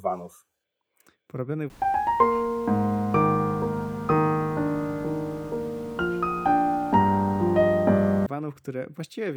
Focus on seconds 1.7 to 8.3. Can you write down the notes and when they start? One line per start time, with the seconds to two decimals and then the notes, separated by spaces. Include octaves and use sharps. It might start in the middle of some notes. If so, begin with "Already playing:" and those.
1.82 G5
1.94 G#5
2.07 A#5
2.20 A#3 C6
2.68 G#2
3.14 D#3 D6
3.62 A#3
4.09 D#3 D#6
4.57 D4
5.04 D#3
5.52 A#3
5.99 F3 F6
6.23 D#6
6.46 D4 G5
6.93 G2 A#5
7.40 F3
7.56 D#5
7.87 G2 D5